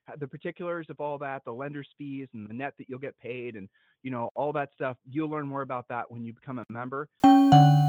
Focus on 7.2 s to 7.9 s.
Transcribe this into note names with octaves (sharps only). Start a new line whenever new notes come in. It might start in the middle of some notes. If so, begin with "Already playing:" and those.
C#4 G5
D3 F#5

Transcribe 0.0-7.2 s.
the particulars of all that, the lender's fees and the net that you'll get paid and you know all that stuff, you'll learn more about that when you become a member,